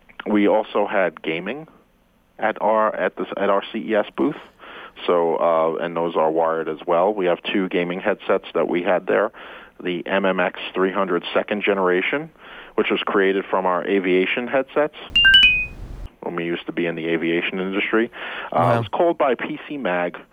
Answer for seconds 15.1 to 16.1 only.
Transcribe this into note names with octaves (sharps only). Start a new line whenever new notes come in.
F7
G6
F#7
D#7